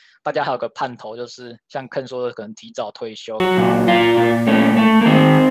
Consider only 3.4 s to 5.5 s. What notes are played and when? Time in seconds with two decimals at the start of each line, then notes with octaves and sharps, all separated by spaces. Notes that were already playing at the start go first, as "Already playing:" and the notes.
Already playing: F#3 F#4
3.57 A#2
3.87 A#2 F4
4.17 A#2
4.47 A3 C#4
4.77 A3
5.01 A#3
5.06 D#3 C4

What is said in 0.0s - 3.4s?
大家还有个盼头，就是像 Ken 说的，可能提早退休。